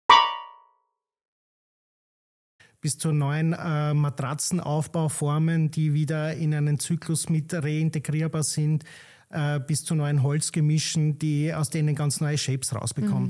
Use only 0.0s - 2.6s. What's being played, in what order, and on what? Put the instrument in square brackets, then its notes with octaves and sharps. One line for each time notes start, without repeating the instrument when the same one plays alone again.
[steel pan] A#5 B5 C#6 D6